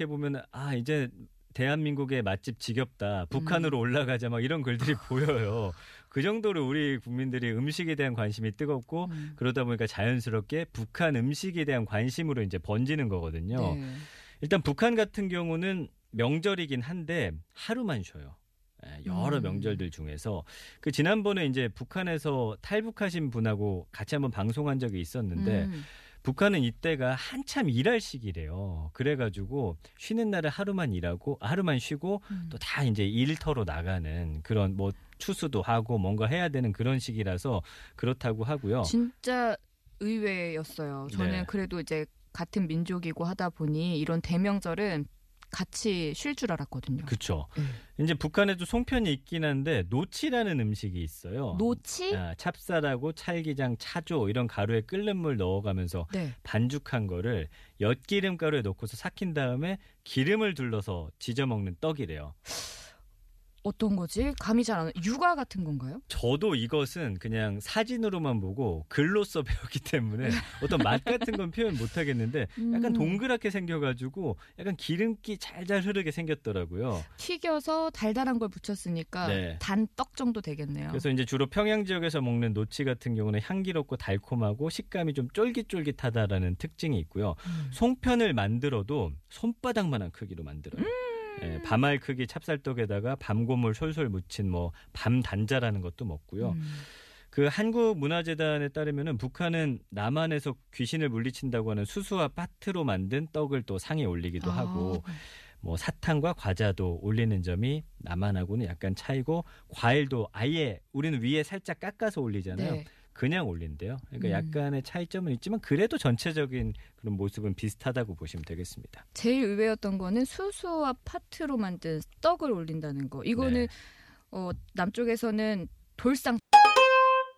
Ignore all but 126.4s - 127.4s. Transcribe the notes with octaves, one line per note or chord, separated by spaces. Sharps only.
G#5
D#5
C5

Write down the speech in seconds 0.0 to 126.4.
보면 아, 이제 대한민국의 맛집 지겹다. 북한으로 음. 올라가자 막 이런 글들이 보여요. 그 정도로 우리 국민들이 음식에 대한 관심이 뜨겁고 음. 그러다 보니까 자연스럽게 북한 음식에 대한 관심으로 이제 번지는 거거든요. 네. 일단 북한 같은 경우는 명절이긴 한데 하루만 쉬어요. 예, 여러 음. 명절들 중에서 그 지난번에 이제 북한에서 탈북하신 분하고 같이 한번 방송한 적이 있었는데 음. 북한은 이때가 한참 일할 시기래요. 그래가지고 쉬는 날에 하루만 일하고 하루만 쉬고 음. 또다 이제 일터로 나가는 그런 뭐 추수도 하고 뭔가 해야 되는 그런 시기라서 그렇다고 하고요. 진짜 의외였어요. 저는 네. 그래도 이제 같은 민족이고 하다 보니 이런 대명절은 같이 쉴줄 알았거든요. 그렇죠. 네. 이제 북한에도 송편이 있긴 한데 노치라는 음식이 있어요. 노치? 아, 찹쌀하고 찰기장, 차조 이런 가루에 끓는 물 넣어가면서 네. 반죽한 거를 엿기름 가루에 넣고서 삭힌 다음에 기름을 둘러서 지져 먹는 떡이래요. 어떤 거지? 감이 잘안 와. 육아 같은 건가요? 저도 이것은 그냥 사진으로만 보고 글로써 배웠기 때문에 어떤 맛 같은 건 표현 못 하겠는데 약간 음. 동그랗게 생겨가지고 약간 기름기 잘잘 흐르게 생겼더라고요. 튀겨서 달달한 걸 붙였으니까 네. 단떡 정도 되겠네요. 그래서 이제 주로 평양 지역에서 먹는 노치 같은 경우는 향기롭고 달콤하고 식감이 좀 쫄깃쫄깃하다라는 특징이 있고요. 음. 송편을 만들어도 손바닥만한 크기로 만들어요. 예, 밤알 크기 찹쌀떡에다가 밤고물 솔솔 묻힌 뭐밤 단자라는 것도 먹고요. 음. 그 한국문화재단에 따르면은 북한은 남한에서 귀신을 물리친다고 하는 수수와 파트로 만든 떡을 또 상에 올리기도 아, 하고 뭐 사탕과 과자도 올리는 점이 남한하고는 약간 차이고 과일도 아예 우리는 위에 살짝 깎아서 올리잖아요. 네. 그냥 올린대요. 그러니까 음. 약간의 차이점은 있지만 그래도 전체적인 그런 모습은 비슷하다고 보시면 되겠습니다. 제일 의외였던 거는 수수와 파트로 만든 떡을 올린다는 거. 이거는 네. 어, 남쪽에서는 돌상